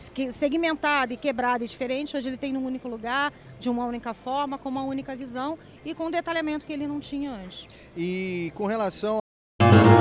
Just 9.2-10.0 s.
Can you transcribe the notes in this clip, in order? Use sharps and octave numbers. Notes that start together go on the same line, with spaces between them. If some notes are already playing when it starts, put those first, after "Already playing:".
A#2
A2
A#2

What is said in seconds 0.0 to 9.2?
segmentado e quebrado e diferente. Hoje ele tem num único lugar, de uma única forma, com uma única visão e com um detalhamento que ele não tinha antes. E com relação